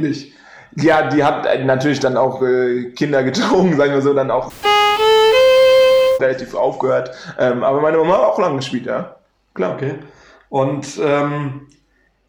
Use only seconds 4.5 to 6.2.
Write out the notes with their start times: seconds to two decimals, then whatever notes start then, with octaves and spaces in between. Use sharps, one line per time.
4.64 G#4
4.98 A4
5.33 C5